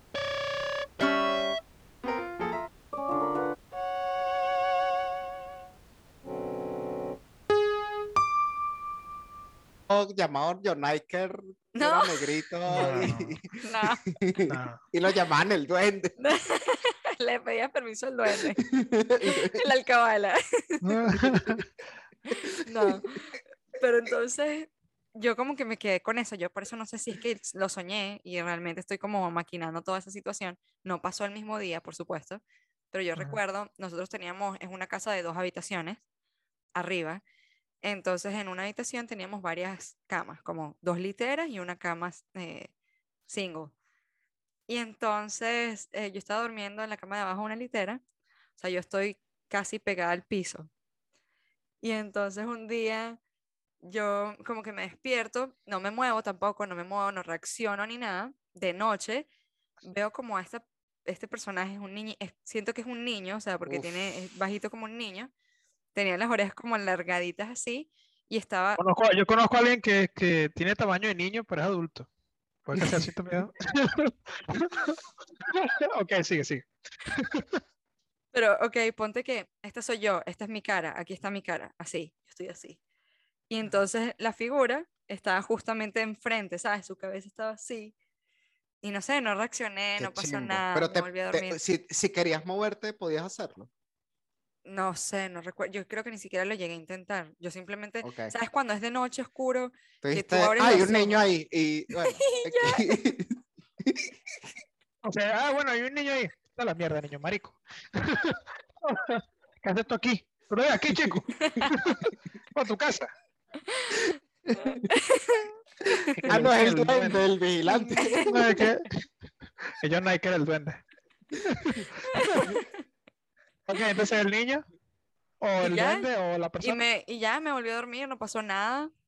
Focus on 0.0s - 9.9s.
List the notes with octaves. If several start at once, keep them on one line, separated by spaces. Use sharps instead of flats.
C#5 D5
G3 C#4 C#5 E5
B3 C4 A#4
F4
F3 A#3 G#4 A4
F4 E5 A#5
C#4 D5
D3 F4
A#4 B5
F4 B4 F#5
C#5 F#5
B2 D3 F#3 C4 C#4
G#4
D6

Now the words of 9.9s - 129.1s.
llamado John Iker, No. era negrito, No, y, No, No. y lo llamaban el duende. le pedía permiso al duende, la alcabala. No, pero entonces yo como que me quedé con eso, yo por eso no sé si es que lo soñé y realmente estoy como maquinando toda esa situación. No pasó el mismo día, por supuesto, pero yo Ajá. recuerdo, nosotros teníamos, es una casa de dos habitaciones arriba, entonces en una habitación teníamos varias camas, como dos literas y una cama eh, single. Y entonces eh, yo estaba durmiendo en la cama de abajo de una litera, o sea, yo estoy casi pegada al piso. Y entonces un día yo como que me despierto, no me muevo tampoco, no me muevo, no reacciono ni nada. De noche veo como a esta, este personaje es un niño, es- siento que es un niño, o sea, porque tiene, es bajito como un niño, tenía las orejas como alargaditas así y estaba, Conozco- yo conozco a alguien que, que tiene tamaño de niño, pero es adulto. ¿Puede que sea así también? ok, sigue, sigue. pero ok, ponte que esta soy yo, esta es mi cara, aquí está mi cara, así, yo estoy así. Y entonces la figura estaba justamente enfrente, ¿sabes? Su cabeza estaba así. Y no sé, no reaccioné, Qué no pasó chimbo. nada, Pero me te- volví a te- dormir. si, si querías moverte, podías hacerlo. No sé, no recuerdo. Yo creo que ni siquiera lo llegué a intentar. Yo simplemente, Ok. ¿sabes? Cuando es de noche oscuro, Tú que tú abres hay un niño ojos". ahí. Y bueno, O sea, ah, bueno, hay un niño ahí. Está la mierda, niño marico. ¿Qué haces tú aquí? Pero aquí, chico. a tu casa. ah, no, es el duende, el vigilante. No, es que, que John Nike era el duende. Ok, entonces el niño, o Y el ya, duende, o la Y, persona. me, y ya me volví a dormir, no pasó nada.